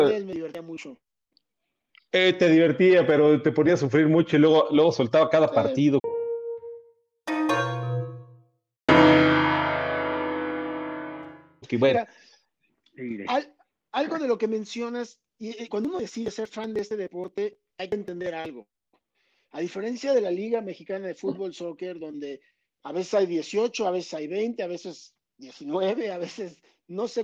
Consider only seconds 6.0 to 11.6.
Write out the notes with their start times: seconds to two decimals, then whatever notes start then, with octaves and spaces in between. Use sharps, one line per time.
6.04 A#4
7.27 F3 D#4
7.49 B2 E4 F4 A#4 C#5 G6
7.83 B2
8.89 F2 C#3 E3 D#4